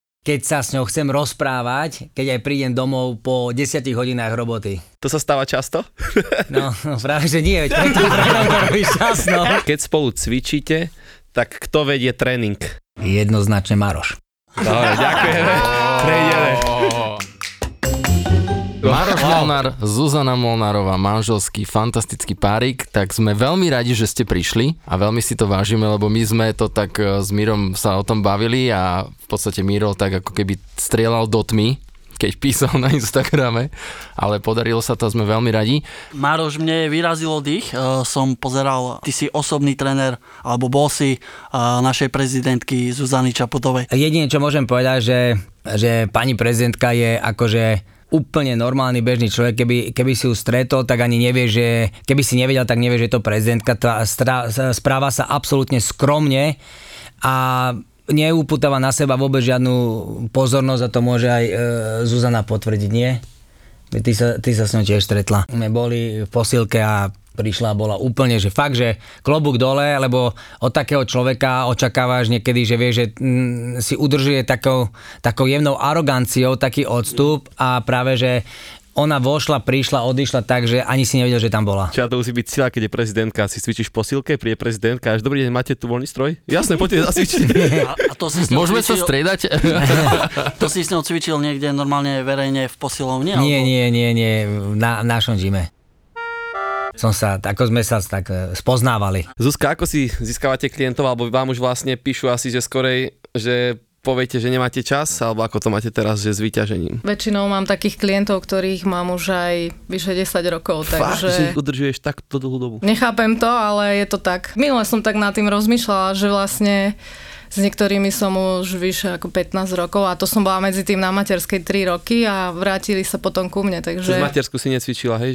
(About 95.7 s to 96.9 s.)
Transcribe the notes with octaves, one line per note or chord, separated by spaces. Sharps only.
A#4 A#5
G4 D5 E5 F5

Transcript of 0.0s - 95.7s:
Keď sa s ňou chcem rozprávať, keď aj prídem domov po 10 hodinách roboty. To sa stáva často? No, no práve, že nie, veď preto, preto to robíš časno. Keď spolu cvičíte, tak kto vedie tréning? Jednoznačne Maroš. Dobre, ďakujeme. Prejdeme. Maroš Molnár, Zuzana Molnárová, manželský fantastický párik, tak sme veľmi radi, že ste prišli a veľmi si to vážime, lebo my sme to tak e, s Mírom sa o tom bavili a v podstate Miro tak ako keby strieľal do tmy, keď písal na Instagrame, ale podarilo sa to sme veľmi radi. Maroš, mne vyrazilo dých, e, som pozeral, ty si osobný tréner, alebo bol si e, našej prezidentky Zuzany Čaputovej. Jedine, čo môžem povedať, že, že pani prezidentka je akože úplne normálny bežný človek, keby, keby si ju stretol, tak ani nevie, že, keby si nevedel, tak nevie, že je to prezidentka, tá stra, správa sa absolútne skromne a neupútava na seba vôbec žiadnu pozornosť a to môže aj e, Zuzana potvrdiť, nie? Ty sa, ty sa s ňou tiež stretla. My boli v posilke a prišla bola úplne, že fakt, že klobúk dole, lebo od takého človeka očakávaš niekedy, že vie, že mm, si udržuje takou, takou jemnou aroganciou taký odstup a práve, že ona vošla, prišla, odišla tak, že ani si nevedel, že tam bola. Čo to musí byť sila, keď je prezidentka, si cvičíš posilke, príde prezidentka, až dobrý deň, máte tu voľný stroj? Jasné, poďte zacvičiť. A, a to si Môžeme sa cvičil, striedať? To si s ňou cvičil niekde normálne verejne v posilovni? Nie, alebo- nie, nie, nie, na v našom gyme.